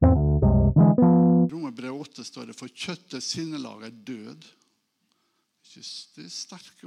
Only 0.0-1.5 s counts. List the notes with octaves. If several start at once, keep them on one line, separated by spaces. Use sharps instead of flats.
E2 G#2 C4
D2
F#1 C2 C3 G#3
D3 E3 G#3
F3 B3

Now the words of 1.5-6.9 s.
Romerbrevet 8 står det for kjøttets sinnelag er død. Det er sterke